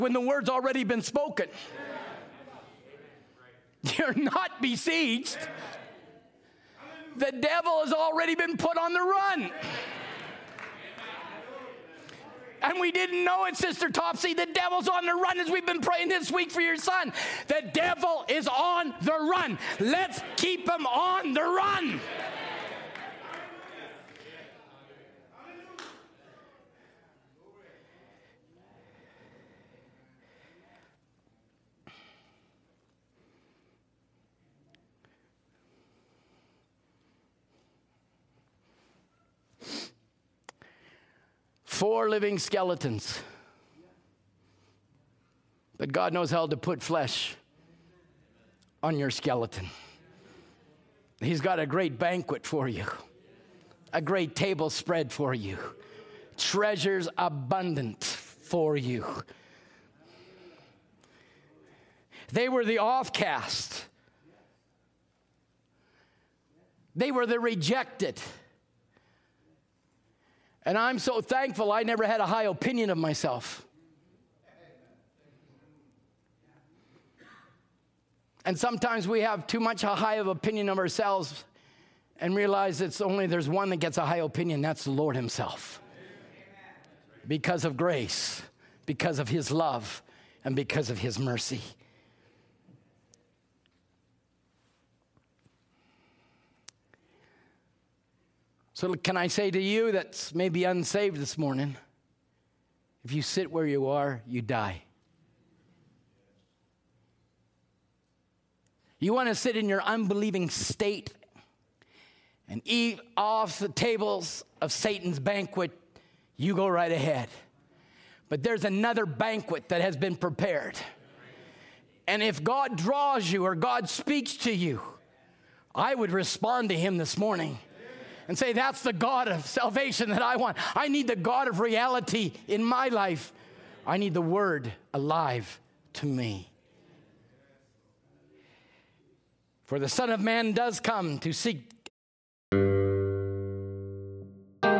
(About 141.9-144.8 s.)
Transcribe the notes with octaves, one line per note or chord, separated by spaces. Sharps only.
G2
G#3 A#3 G4